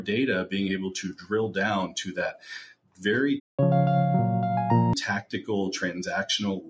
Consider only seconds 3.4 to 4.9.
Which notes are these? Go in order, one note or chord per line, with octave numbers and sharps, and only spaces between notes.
C#3 F3 C#5
F5
F5
A#2 F#3
F5
G#5
A#2 F3 A#5